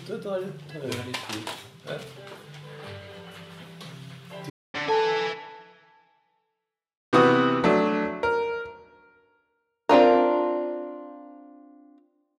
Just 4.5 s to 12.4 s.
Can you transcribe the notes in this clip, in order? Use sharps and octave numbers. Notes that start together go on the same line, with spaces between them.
D3
A4 B4 G#5 A5
C3 E3 B3 F#4 D#6
F#3 A3 D4
A#4
C4 D4 F4 A#4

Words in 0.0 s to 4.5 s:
total. Ja. Die